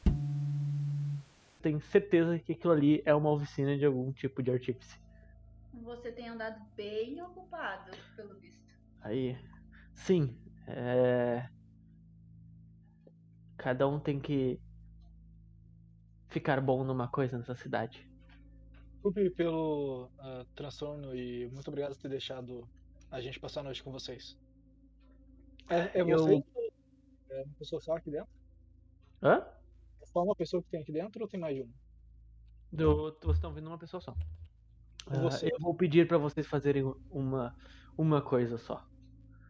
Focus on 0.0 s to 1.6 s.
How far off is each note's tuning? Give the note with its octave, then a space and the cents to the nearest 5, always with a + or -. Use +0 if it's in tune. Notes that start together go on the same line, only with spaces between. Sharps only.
D3 -35 D#4 -45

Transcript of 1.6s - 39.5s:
tem certeza que aquilo ali é uma oficina de algum tipo de artífice. Você tem andado bem ocupado, pelo visto. Aí, sim, é... Cada um tem que ficar bom numa coisa nessa cidade. Desculpe pelo ah, transtorno e muito obrigado por ter deixado a gente passar a noite com vocês. É, é Eu- você? É uma pessoa só aqui dentro? Hã? É só uma pessoa que tem aqui dentro ou tem mais de uma? Do, vocês estão vendo uma pessoa só. Ah, Você- eu vou pedir pra vocês fazerem uma, uma coisa só.